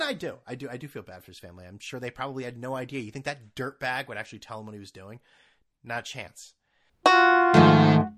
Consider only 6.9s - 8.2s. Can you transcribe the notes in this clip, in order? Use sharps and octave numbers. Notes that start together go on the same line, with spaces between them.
F4 F#4
G#2 D#3 F3 A3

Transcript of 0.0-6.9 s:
I do. I do, I do feel bad for his family. I'm sure they probably had no idea. You think that dirtbag would actually tell him what he was doing? Not a chance.